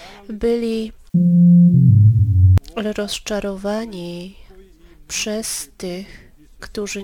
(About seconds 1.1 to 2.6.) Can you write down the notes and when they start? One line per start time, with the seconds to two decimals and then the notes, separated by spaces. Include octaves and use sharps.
1.14 F3
1.73 C3
1.89 G#2
2.03 A2
2.18 F#2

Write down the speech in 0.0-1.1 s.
byli